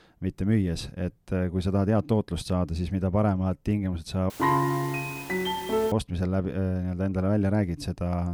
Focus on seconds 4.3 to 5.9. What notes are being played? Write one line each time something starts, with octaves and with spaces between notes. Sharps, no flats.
C#3 F4 A5 B5 C6 A#6
D#7
F#3 B6
A5 G7
A3 A4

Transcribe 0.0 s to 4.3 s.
mitte müües, et äh, kui sa tahad head tootlust saada, siis mida paremad tingimused sa